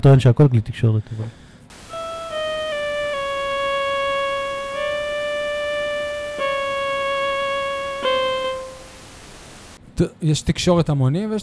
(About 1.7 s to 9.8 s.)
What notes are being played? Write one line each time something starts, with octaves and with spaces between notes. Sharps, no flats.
E5
D#5
D5
C#5
D5
C#5
C5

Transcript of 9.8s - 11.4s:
יש תקשורת המונים ויש